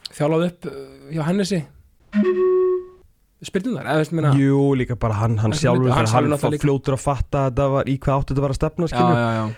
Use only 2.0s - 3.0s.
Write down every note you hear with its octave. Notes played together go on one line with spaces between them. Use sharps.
G#3
F#4
F#4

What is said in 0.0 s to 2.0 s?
þjálfað upp uh, hjá Hannesi